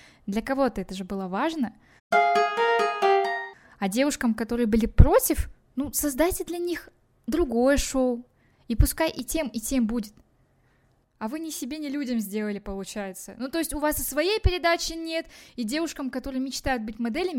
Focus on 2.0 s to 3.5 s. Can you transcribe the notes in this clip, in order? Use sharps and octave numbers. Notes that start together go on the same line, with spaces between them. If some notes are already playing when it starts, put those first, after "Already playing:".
G#4 F5
G#4
A#4 F5
G#4
G4 F5
A#5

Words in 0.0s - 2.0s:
Для кого-то это же было важно,